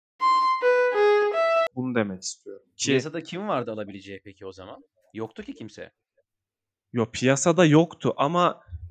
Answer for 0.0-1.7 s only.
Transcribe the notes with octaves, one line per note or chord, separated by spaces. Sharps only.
C6
B4
G#4
E5